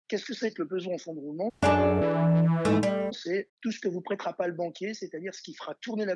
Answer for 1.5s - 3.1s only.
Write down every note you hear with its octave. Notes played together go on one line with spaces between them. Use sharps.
F#2 D4 G#4 A4
E3
G#2 A3
G3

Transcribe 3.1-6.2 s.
C'est tout ce que vous prêtera pas le banquier, c'est-à-dire ce qui fera tourner la